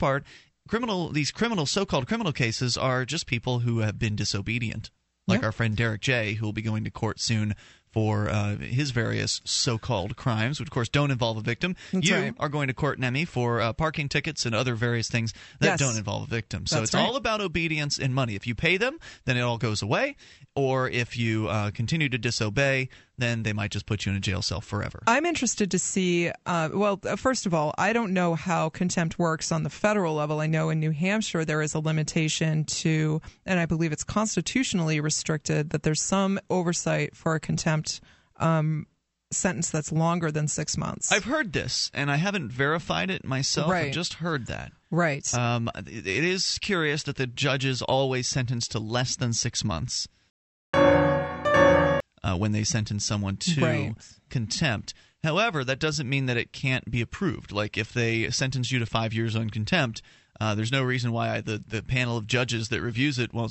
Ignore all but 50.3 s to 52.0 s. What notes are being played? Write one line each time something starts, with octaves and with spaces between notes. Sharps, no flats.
E2 D3 F3 C#5
D5
E2 D3 F3 C#5